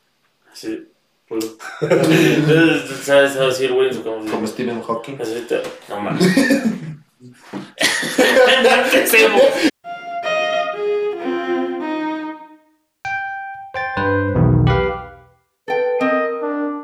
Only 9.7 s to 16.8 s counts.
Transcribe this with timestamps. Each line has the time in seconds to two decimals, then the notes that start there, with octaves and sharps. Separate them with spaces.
9.86 F5
10.23 D#5 F5
10.75 G#4
11.16 C4 F4
11.81 D#4
13.05 G5
13.74 C5 G5 A6
13.97 G2 B4 C5
14.35 B1 E2 B2 D#3
14.67 G4 B4 F5
15.68 A4 B4 G5
16.01 C4 A#4 D#5
16.42 D4